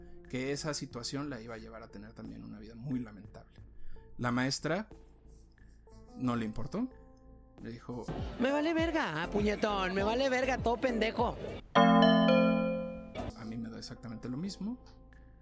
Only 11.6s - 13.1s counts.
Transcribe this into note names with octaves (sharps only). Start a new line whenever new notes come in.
F3 A3 C4 F5
E5
C5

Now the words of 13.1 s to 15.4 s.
a mí me da exactamente lo mismo,